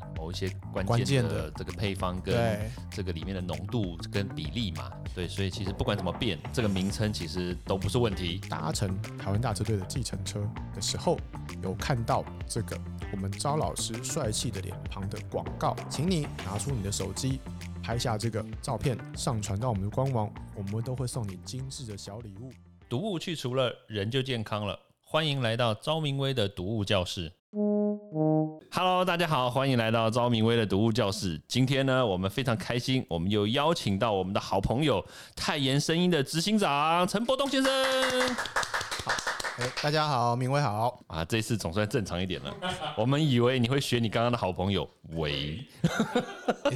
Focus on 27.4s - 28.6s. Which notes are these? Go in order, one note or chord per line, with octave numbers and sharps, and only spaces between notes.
G#3
D#3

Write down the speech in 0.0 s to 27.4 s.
某一些关关键的的这个配方跟对这个里面的浓度跟比例嘛，对，所以其实不管怎么变，这个名称其实都不是问题。搭乘台湾大车队的计程车的时候，有看到这个我们招老师帅气的脸庞的广告，请你拿出你的手机拍下这个照片，上传到我们的官网，我们都会送你精致的小礼物。毒物去除了，人就健康了。欢迎来到昭明威的毒物教室。